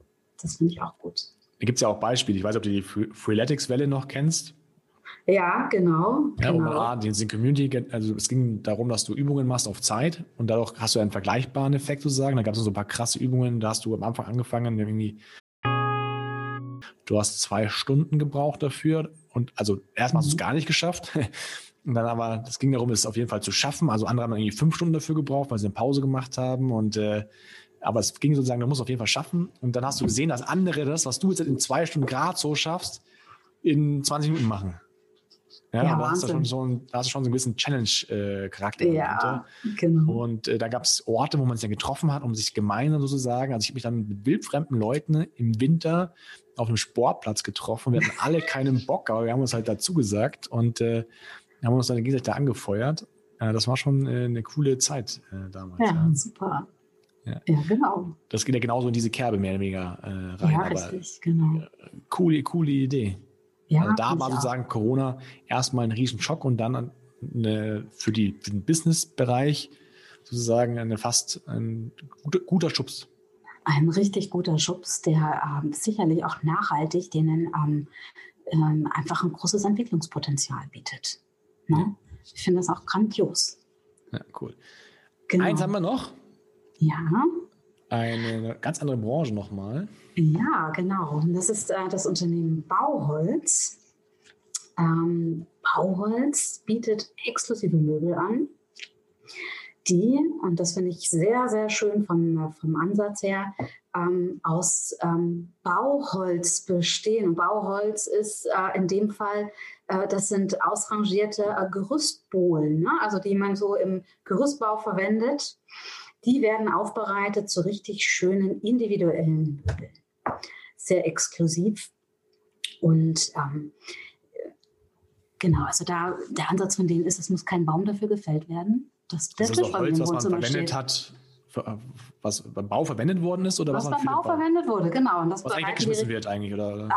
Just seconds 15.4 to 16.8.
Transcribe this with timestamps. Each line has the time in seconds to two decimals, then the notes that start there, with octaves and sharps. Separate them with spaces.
15.65 B2 C#4 G#4 C#6